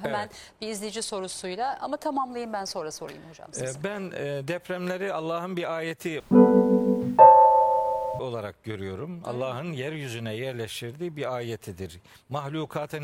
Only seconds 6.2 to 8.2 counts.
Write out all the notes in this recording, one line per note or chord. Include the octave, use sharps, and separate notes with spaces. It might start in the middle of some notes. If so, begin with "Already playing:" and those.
G3 B3 A4 B4
C5 C#5 D#5 A5